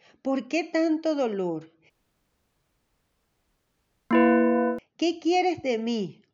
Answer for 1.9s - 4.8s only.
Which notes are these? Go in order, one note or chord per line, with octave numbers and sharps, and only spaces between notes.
A#3 E4 B4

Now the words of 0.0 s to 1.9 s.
¿Por qué tanto dolor?